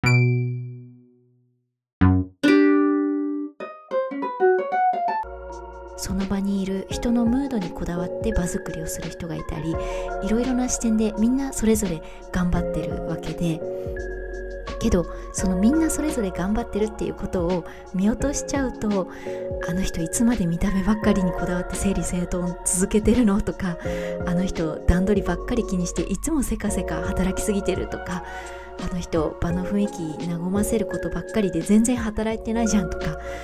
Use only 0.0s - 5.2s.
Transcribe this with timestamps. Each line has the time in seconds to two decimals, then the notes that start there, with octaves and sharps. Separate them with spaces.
0.04 B2 D7
2.01 F#2
2.43 D4 G4
3.60 D#5
3.91 C5
4.11 C#4
4.22 B4
4.40 F#4
4.58 C#5
4.72 F#5
4.93 F5
5.08 A5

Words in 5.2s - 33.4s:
その場にいる人のムードにこだわって場作りをする人がいたりいろいろな視点でみんなそれぞれ頑張ってるわけで。けどそのみんなそれぞれ頑張ってるっていうことを見落としちゃうとあの人いつまで見た目ばっかりにこだわって整理整頓続けてるのとかあの人段取りばっかり気にしていつもせかせか働きすぎてるとかあの人場の雰囲気和ませることばっかりで全然働いてないじゃんとか